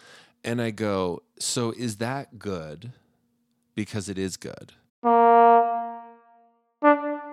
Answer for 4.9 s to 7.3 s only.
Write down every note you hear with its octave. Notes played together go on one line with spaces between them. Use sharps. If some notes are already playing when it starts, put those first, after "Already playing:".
A#3
D4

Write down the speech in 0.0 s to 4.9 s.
and i go so is that good because it is good